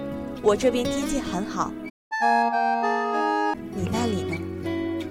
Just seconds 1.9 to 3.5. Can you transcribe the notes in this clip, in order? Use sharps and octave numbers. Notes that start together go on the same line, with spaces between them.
A5
A#3 G#5
A#3 G5
G#4 A5
D#4 G#5